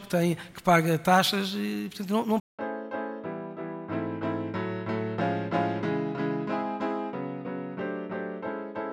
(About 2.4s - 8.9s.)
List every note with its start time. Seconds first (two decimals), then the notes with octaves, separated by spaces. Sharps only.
2.59 A3 C#4 E4 G#4 C5
2.91 A3 C#4 E4 G#4 C5
3.24 E3 G3 B3 E4
3.57 E3 G3 B3 E4
3.88 G#2 E3 A3 C4 E4
4.21 G#2 E3 A3 C4 E4
4.54 A2 F#3 A3
4.86 A2 F#3 A3
5.18 A2 F3 G#3 C#4 F4
5.51 A2 F3 G#3 C#4 F4
5.83 C#3 E3 G#3
6.15 C#3 E3 G#3
6.47 G#3 C4 E4 G#4
6.80 G#3 C4 E4 G#4
7.13 C#3 F#3 B3
7.45 C#3 F#3 B3
7.77 F#3 A3 D4 G4 C5
8.09 F#3 A3 D4 G4 C5
8.42 G#3 C#4 E4 A4 C5
8.75 G#3 C#4 E4 A4 C5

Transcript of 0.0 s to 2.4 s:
que, tem, que paga taxas, e, portanto, não, não